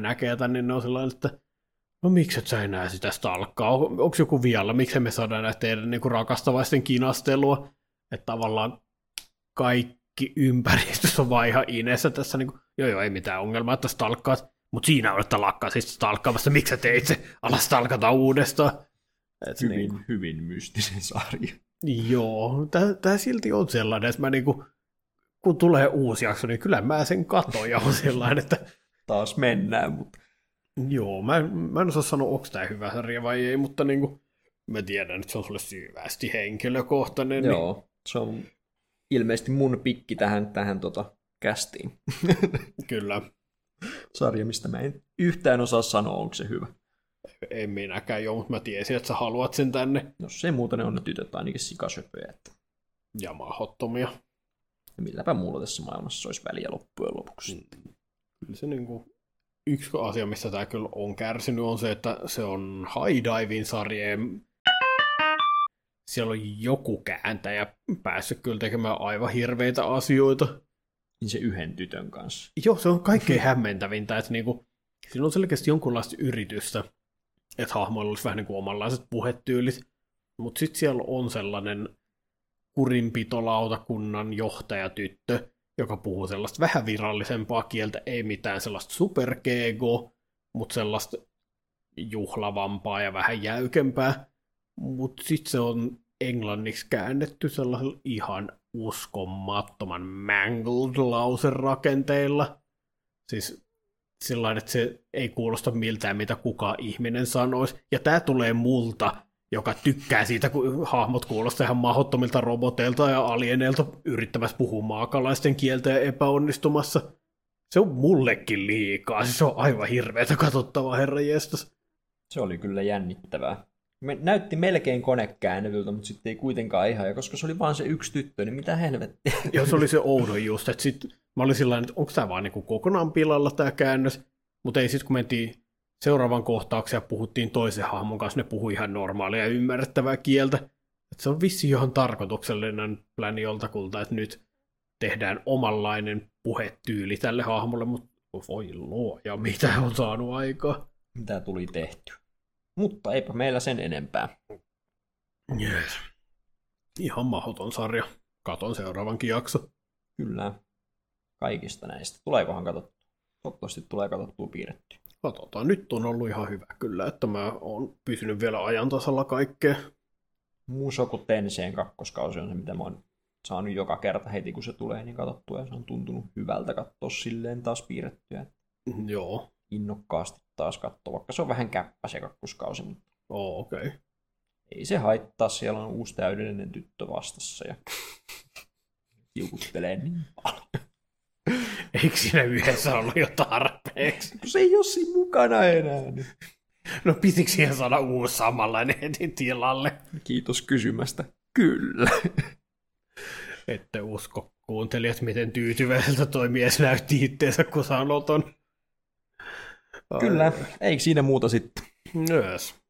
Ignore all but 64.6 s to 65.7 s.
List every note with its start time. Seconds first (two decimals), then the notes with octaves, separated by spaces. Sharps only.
64.67 F#5
64.81 C5
64.99 D5
65.19 D#4
65.40 D6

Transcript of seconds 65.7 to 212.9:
Siellä on joku kääntäjä päässyt kyllä tekemään aivan hirveitä asioita. Niin se yhden tytön kanssa. Joo, se on kaikkein hämmentävintä, että niinku, siinä on selkeästi jonkunlaista yritystä, että hahmoilla olisi vähän niin kuin omanlaiset puhetyylit. Mutta sitten siellä on sellainen kurinpitolautakunnan johtajatyttö, joka puhuu sellaista vähän virallisempaa kieltä, ei mitään sellaista superkeego, mutta sellaista juhlavampaa ja vähän jäykempää. Mutta sitten se on englanniksi käännetty sellaisella ihan uskomattoman mangled lauserakenteilla. Siis sillä että se ei kuulosta miltään, mitä kuka ihminen sanoisi. Ja tämä tulee multa, joka tykkää siitä, kun hahmot kuulostaa ihan mahdottomilta roboteilta ja alieneilta yrittämässä puhua maakalaisten kieltä ja epäonnistumassa. Se on mullekin liikaa. Se on aivan hirveätä katsottavaa, herra jestas. Se oli kyllä jännittävää. Me näytti melkein konekäännetyltä, mutta sitten ei kuitenkaan ihan. Ja koska se oli vaan se yksi tyttö, niin mitä helvettiä. Joo, se oli se oudon just. Että sit, mä olin sillä että onko tämä vaan niinku kokonaan pilalla tämä käännös. Mutta ei sitten kun mentiin seuraavan kohtauksen ja puhuttiin toisen hahmon kanssa, ne puhui ihan normaalia ja ymmärrettävää kieltä. Et se on vissi ihan tarkoituksellinen pläni joltakulta, että nyt tehdään omanlainen puhetyyli tälle hahmolle, mutta voi luoja, mitä on saanut aikaa. Mitä tuli tehty. Mutta eipä meillä sen enempää. Yes. Ihan mahdoton sarja. Katon seuraavankin jakso. Kyllä. Kaikista näistä. Tuleekohan katsottu? Toivottavasti tulee katsottua piirretty. Katsotaan. Nyt on ollut ihan hyvä kyllä, että mä oon pysynyt vielä ajan tasalla kaikkea. Musoku Tenseen kakkoskausi on se, mitä mä oon saanut joka kerta heti, kun se tulee, niin katsottua. Ja se on tuntunut hyvältä katsoa silleen taas piirrettyä. Joo. Innokkaasti taas katsoa, vaikka se on vähän käppä se kakkoskausi. Mutta oh, okei. Okay. Ei se haittaa, siellä on uusi täydellinen tyttö vastassa ja kiukuttelee niin paljon. Eikö siinä yhdessä ollut jo tarpeeksi? se ei ole siinä mukana enää. No pitikö siihen saada uusi samanlainen heti tilalle? Kiitos kysymästä. Kyllä. Ette usko kuuntelijat, miten tyytyväiseltä toi mies näytti itteensä, kun sanoton. Kyllä, eikö siinä muuta sitten? Yes.